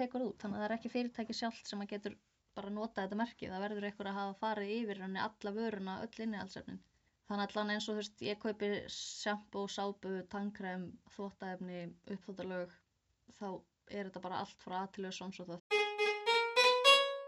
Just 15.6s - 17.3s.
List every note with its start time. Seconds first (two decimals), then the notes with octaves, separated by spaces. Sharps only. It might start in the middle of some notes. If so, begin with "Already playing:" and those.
15.71 G#4
15.99 G#4
16.27 A#4
16.56 B4
16.85 C#5